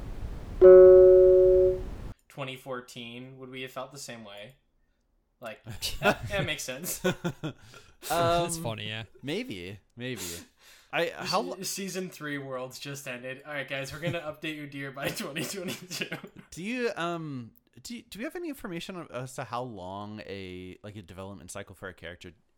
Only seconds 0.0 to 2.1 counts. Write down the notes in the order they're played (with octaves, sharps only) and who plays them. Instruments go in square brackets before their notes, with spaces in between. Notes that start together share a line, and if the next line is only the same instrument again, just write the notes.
[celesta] F#4 C#5